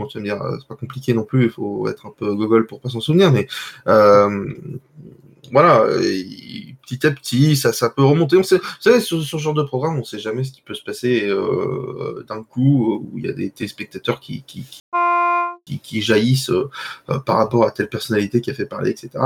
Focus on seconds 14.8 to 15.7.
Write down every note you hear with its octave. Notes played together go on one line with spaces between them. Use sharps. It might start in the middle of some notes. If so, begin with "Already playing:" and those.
F4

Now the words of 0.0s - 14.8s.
Bon, tu vas me dire c'est pas compliqué non plus, il faut être un peu gogol pour pas s'en souvenir, mais euh, voilà, petit à petit, ça, peut remonter. On sait, vous savez, sur, ce genre de programme, on ne sait jamais ce qui peut se passer euh, d'un coup, où il y a des téléspectateurs qui, qui,